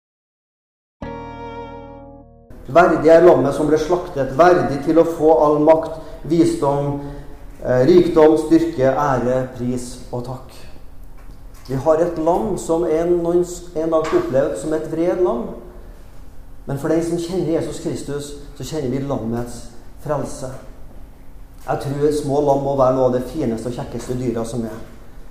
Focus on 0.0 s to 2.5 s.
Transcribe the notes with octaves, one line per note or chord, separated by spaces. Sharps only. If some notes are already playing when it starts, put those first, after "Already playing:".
D#1 D#3 A#3 C#4 D4 A#4 C#5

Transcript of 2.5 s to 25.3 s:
Verdig er lammet som ble slaktet, verdig til å få all makt, visdom, Eh, rikdom, styrke, ære, pris og takk. Vi har et lam som en, en dag skal oppleve som et vred lam. Men for den som kjenner Jesus Kristus, så kjenner vi lammets frelse. Jeg tror små lam må være noe av det fineste og kjekkeste dyra som er.